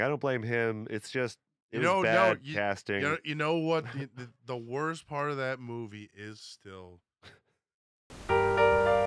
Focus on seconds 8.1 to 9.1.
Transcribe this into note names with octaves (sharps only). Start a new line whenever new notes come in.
G2 G4 A#4
A#4 D5
G2
D5 F5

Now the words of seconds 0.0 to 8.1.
I don't blame him. It's just it You was know, no, bad you- casting. You know, you know what? the, the, the worst part of that movie is still